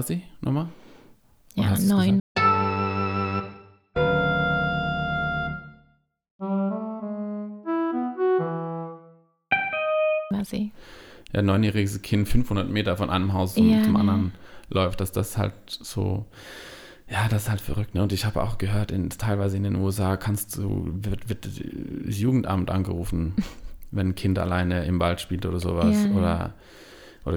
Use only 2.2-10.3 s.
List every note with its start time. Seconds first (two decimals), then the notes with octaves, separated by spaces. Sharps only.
2.36 G2 A4 A5 E6
3.96 D1 F#2 D#3 B4 F5
6.41 G3
6.70 A3
7.01 G#3
7.66 E4
7.93 B3
8.17 F#4
8.39 E3
9.52 G5
9.73 D#5